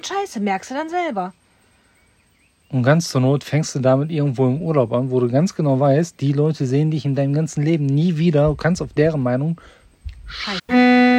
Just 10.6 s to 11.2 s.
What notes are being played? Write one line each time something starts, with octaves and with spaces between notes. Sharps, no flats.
B3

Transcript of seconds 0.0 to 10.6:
es scheiße. Merkst du dann selber. Und ganz zur Not fängst du damit irgendwo im Urlaub an, wo du ganz genau weißt, die Leute sehen dich in deinem ganzen Leben nie wieder. Du kannst auf deren Meinung Scheißen.